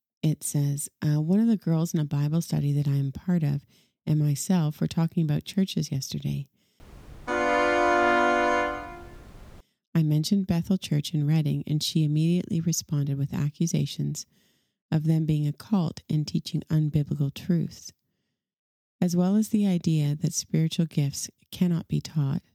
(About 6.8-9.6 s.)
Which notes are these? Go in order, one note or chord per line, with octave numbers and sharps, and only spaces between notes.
B3 D4 F4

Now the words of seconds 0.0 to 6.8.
it says uh, One of the girls in a Bible study that I am part of and myself were talking about churches yesterday.